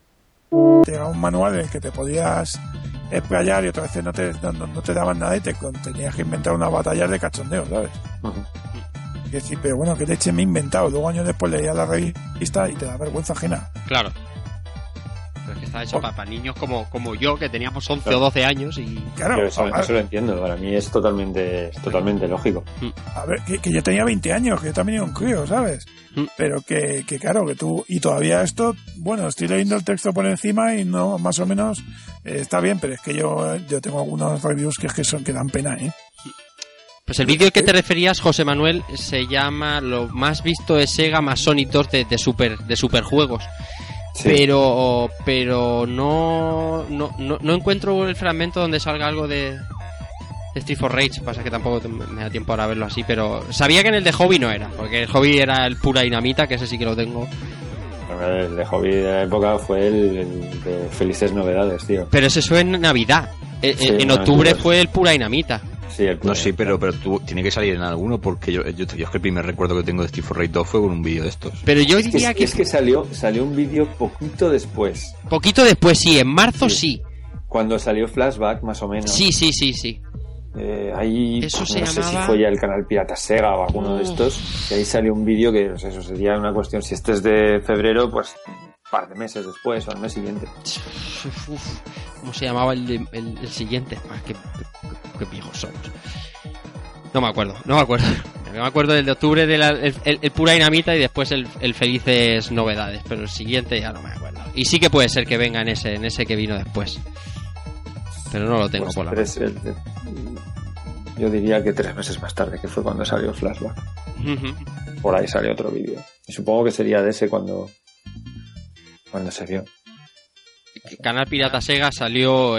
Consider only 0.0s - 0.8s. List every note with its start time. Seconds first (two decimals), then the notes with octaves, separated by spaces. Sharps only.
0.51 D3 E4